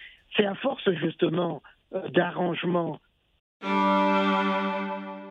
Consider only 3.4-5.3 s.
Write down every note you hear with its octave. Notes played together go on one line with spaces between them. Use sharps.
G3 D4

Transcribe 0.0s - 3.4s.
C'est à force justement euh, d'arrangements